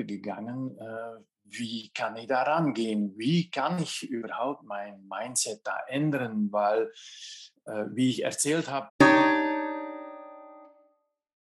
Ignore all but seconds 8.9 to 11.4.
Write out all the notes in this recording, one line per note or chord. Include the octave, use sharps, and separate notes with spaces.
D4 D#4 G4 C#5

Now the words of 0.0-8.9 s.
gegangen, äh, wie kann ich da rangehen? Wie kann ich überhaupt mein Mindset da ändern? Weil, äh, wie ich erzählt habe,